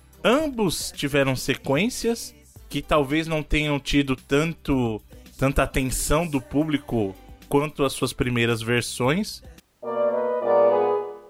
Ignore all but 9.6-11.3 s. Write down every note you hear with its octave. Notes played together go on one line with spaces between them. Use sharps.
B2 A#3 A#4 D5
B4 D#5
A#2 G#3 B3 A#4 D5
G#4 B4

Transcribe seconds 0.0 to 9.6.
Ambos tiveram sequências que talvez não tenham tido tanto tanta atenção do público quanto as suas primeiras versões.